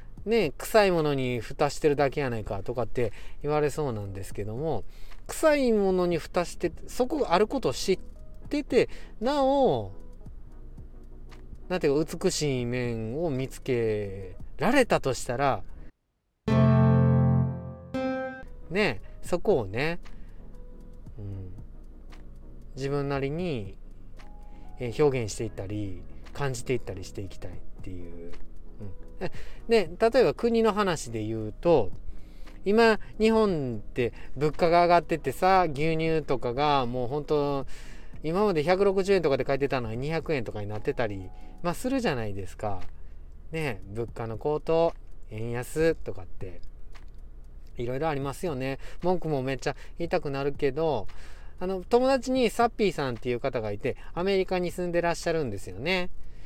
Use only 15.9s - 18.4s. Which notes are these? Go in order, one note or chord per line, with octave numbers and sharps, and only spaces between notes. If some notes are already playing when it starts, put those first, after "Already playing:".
F2 C3 A3
C4